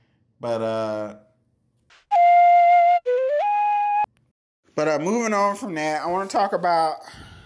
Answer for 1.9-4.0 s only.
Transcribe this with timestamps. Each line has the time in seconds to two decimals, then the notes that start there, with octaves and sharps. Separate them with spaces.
2.11 G#5
2.16 F5
3.06 B4
3.18 C5
3.29 D5
3.42 G#5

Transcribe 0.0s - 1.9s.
But uh,